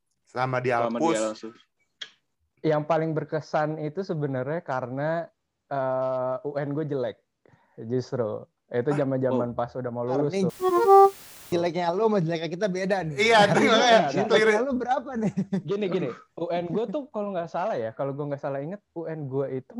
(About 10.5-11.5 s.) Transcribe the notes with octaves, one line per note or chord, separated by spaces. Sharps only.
F#4
F4
A#4
G4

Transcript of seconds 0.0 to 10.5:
sama di Selama Alpus dia langsung. Yang paling berkesan itu sebenarnya karena eh, UN gue jelek, justru. Itu zaman-zaman pas udah mau lulus Ini tuh.